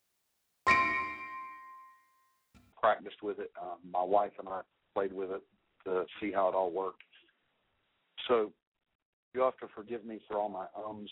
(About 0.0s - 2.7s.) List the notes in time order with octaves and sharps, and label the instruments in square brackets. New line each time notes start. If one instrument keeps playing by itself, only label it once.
[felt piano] C6 A#6 C#7 D7